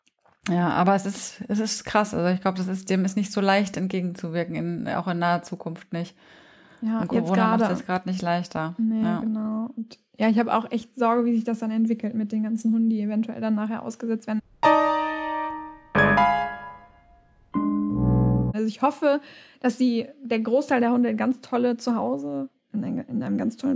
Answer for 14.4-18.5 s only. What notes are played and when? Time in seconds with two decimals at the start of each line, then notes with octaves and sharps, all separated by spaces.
14.63 D#4 D5 D#5 A5 A#5
15.95 G1 G#3 D5 G#6
16.17 F5 G#5 B5
17.54 G#3 D4 C6
17.92 B1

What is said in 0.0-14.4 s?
Ja, aber es ist, es ist krass. Also ich glaube, das ist, dem ist nicht so leicht entgegenzuwirken, in, auch in naher Zukunft nicht. Ja, Und Corona macht es gerade nicht leichter. Nee, ja. genau. Und ja, ich habe auch echt Sorge, wie sich das dann entwickelt mit den ganzen Hunden, die eventuell dann nachher ausgesetzt werden.